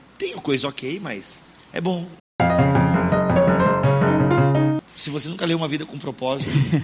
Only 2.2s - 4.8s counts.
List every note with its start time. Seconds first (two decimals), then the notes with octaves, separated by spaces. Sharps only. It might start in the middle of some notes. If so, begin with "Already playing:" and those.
2.40 F2 F5
2.50 D#5
2.58 C#3 F5
2.75 F2
2.94 F#1
3.12 F#1 D#5
3.30 F2
3.36 C#5
3.47 F#1
3.60 C5
3.65 F#1
3.83 C#3 C#4
4.01 F#1
4.07 D#4
4.20 C#3
4.31 F4
4.38 C#3
4.55 D#4